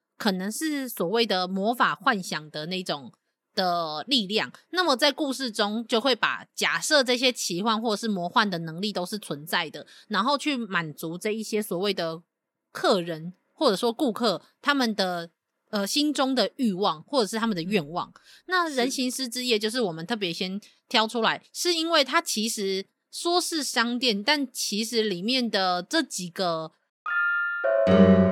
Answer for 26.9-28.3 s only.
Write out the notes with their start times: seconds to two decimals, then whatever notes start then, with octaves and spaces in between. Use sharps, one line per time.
27.06 D#6 F6 A6
27.64 C5 C#5 E5
27.87 F#2 G3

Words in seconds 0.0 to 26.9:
可能是所谓的魔法幻想的那种。的力量，那么在故事中就会把假设这些奇幻或者是魔幻的能力都是存在的，然后去满足这一些所谓的客人或者说顾客他们的呃心中的欲望或者是他们的愿望。那人形师之夜就是我们特别先挑出来，是因为它其实说是商店，但其实里面的这几个